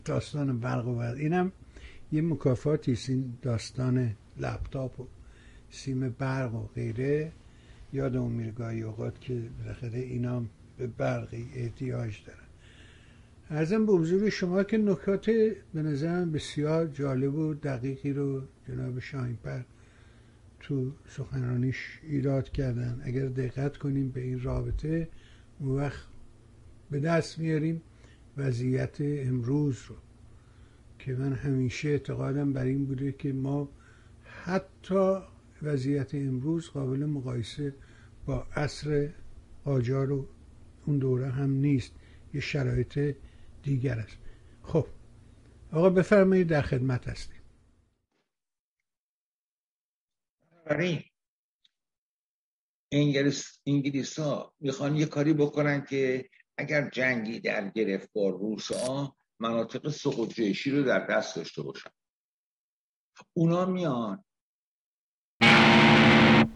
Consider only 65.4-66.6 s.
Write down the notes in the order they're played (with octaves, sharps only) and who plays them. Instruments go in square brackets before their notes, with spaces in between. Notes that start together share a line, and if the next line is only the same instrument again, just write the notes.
[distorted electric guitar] D2 A#2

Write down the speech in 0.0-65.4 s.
داستان برق و برق. اینم یه مکافاتی این داستان لپتاپ و سیم برق و غیره. یادمون میره گاهی اوقات که بالاخره اینا به برقی احتیاج دارن. ارزم به حضور شما که نکات به نظرم بسیار جالب و دقیقی رو جناب شاهینپر تو سخنرانیش ایراد کردن. اگر دقت کنیم به این رابطه اون وقت به دست میاریم وضعیت امروز رو. که من همیشه اعتقادم بر این بوده که ما حتی وضعیت امروز قابل مقایسه با عصر آجار و اون دوره هم نیست. یه شرایط دیگر است. خب آقا بفرمایید در خدمت هستیم. انگلیس انگلیس ها می‌خوان یه کاری بکنن که اگر جنگی در گرفت با روس ها مناطق سقوط جیشی رو در دست داشته باشن. اونا میان